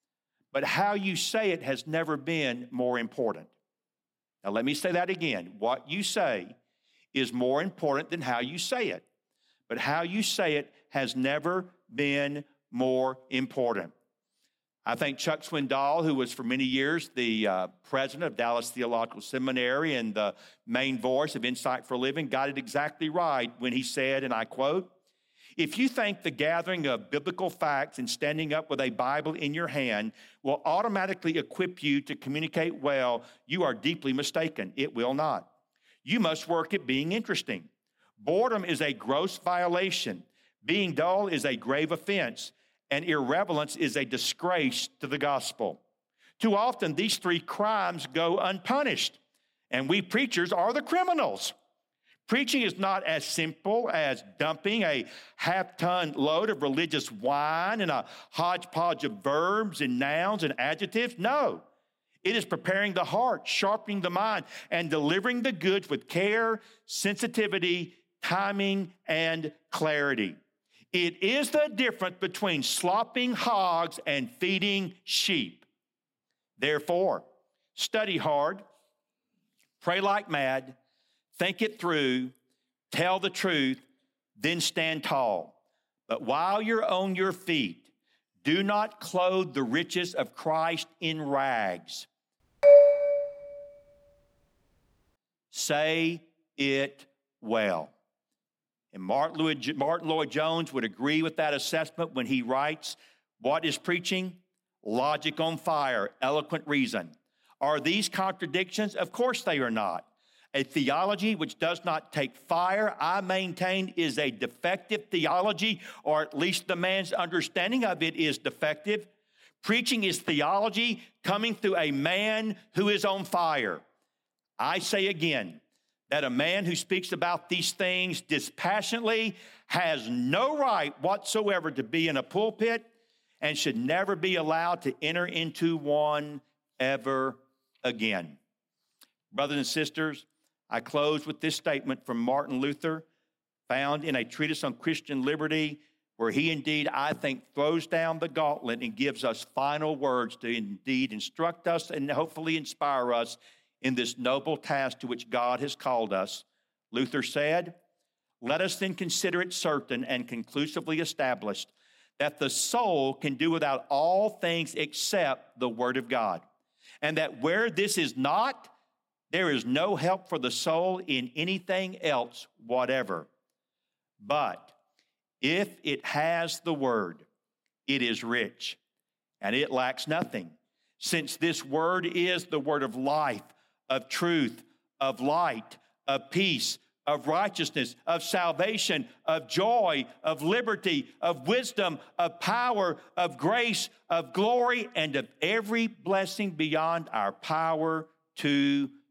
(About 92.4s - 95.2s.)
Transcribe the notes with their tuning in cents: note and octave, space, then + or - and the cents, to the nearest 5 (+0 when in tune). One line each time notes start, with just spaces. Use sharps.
D5 -40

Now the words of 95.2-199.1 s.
Say it well. And Martyn Lloyd, Lloyd-Jones would agree with that assessment when he writes, What is preaching? Logic on fire, eloquent reason. Are these contradictions? Of course they are not. A theology which does not take fire, I maintain, is a defective theology, or at least the man's understanding of it is defective. Preaching is theology coming through a man who is on fire. I say again that a man who speaks about these things dispassionately has no right whatsoever to be in a pulpit and should never be allowed to enter into one ever again. Brothers and sisters, I close with this statement from Martin Luther, found in a treatise on Christian liberty, where he indeed, I think, throws down the gauntlet and gives us final words to indeed instruct us and hopefully inspire us in this noble task to which God has called us. Luther said, Let us then consider it certain and conclusively established that the soul can do without all things except the Word of God, and that where this is not, there is no help for the soul in anything else, whatever. But if it has the word, it is rich and it lacks nothing. Since this word is the word of life, of truth, of light, of peace, of righteousness, of salvation, of joy, of liberty, of wisdom, of power, of grace, of glory, and of every blessing beyond our power to